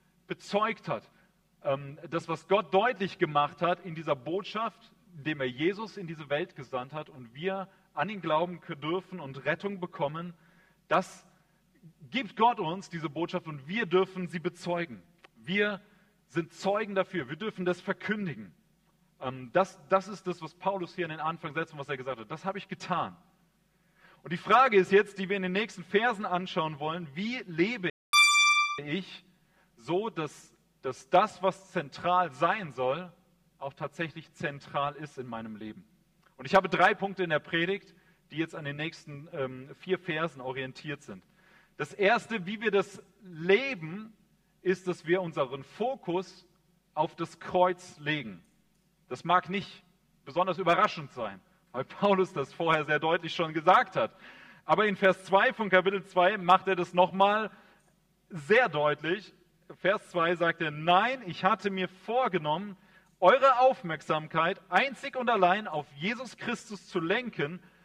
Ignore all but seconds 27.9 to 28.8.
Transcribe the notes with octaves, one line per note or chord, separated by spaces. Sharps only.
D6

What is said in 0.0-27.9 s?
bezeugt hat, ähm, das, was Gott deutlich gemacht hat in dieser Botschaft, indem er Jesus in diese Welt gesandt hat und wir an ihn glauben dürfen und Rettung bekommen. Das gibt Gott uns, diese Botschaft, und wir dürfen sie bezeugen. Wir sind Zeugen dafür. Wir dürfen das verkündigen. Ähm, das, das ist das, was Paulus hier in den Anfang setzt und was er gesagt hat. Das habe ich getan. Und die Frage ist jetzt, die wir in den nächsten Versen anschauen wollen, wie lebe